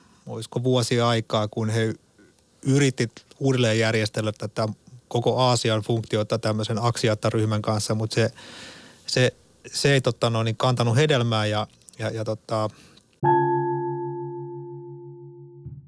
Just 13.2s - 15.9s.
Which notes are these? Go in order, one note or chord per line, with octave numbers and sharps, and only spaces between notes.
C#3 F4 G#5 A5 G#6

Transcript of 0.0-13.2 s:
olisiko vuosia aikaa, kun he yritti uudelleen järjestellä tätä koko Aasian funktiota tämmöisen Aksiatta-ryhmän kanssa, mutta se, se, se ei totta, no, niin kantanut hedelmää ja, ja, ja, tota,